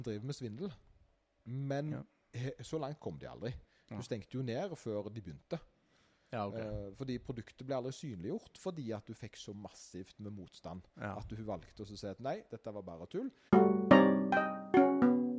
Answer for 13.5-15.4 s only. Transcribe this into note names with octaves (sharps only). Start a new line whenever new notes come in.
G3 A3 F#4
G3 C4 D#4 C#5 D5 A#5
D#5 G5
C#4 F#4
B3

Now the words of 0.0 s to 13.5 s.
en driver med svindel. Men Ja. Så langt kom de aldri. Du stengte jo ned før de begynte. Ja, ok. Eh, fordi produktet ble aldri synliggjort fordi at du fikk så massivt med motstand. Ja. At du valgte å si at nei, dette var bare tull.